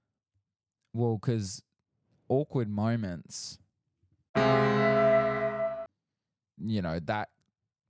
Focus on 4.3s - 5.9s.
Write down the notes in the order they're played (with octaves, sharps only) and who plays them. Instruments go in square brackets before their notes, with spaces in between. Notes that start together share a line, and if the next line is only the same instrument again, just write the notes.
[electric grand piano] C#2 C3 G#3 [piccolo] E5